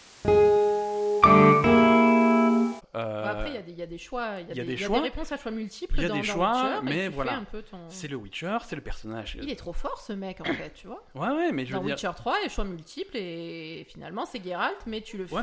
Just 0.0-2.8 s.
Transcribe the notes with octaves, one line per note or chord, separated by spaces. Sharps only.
G#3 G#4
D3 G3 A3 D6
A#3 E4 G4 G#4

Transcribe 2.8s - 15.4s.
euh, Bon, Après, il y a des- il y, a des choix, il y y y a des réponses à choix multiples Il y a dans, des dans choix, Witcher, mais voilà. ton... c'est le Witcher, c'est le personnage. Il est trop fort, ce mec, en fait, tu vois. Ouais, ouais, mais je veux dire. Witcher 3, il y a choix multiples et finalement, c'est Geralt, mais tu le, Ouais,